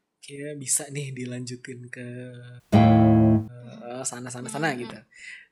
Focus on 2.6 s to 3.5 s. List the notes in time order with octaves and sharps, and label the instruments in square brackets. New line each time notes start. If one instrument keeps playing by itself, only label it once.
[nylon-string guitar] D#2 A2 A3 E4 F5 G5